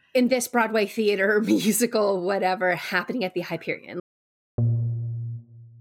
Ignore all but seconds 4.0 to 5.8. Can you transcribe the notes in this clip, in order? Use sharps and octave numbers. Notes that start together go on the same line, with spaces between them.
A#2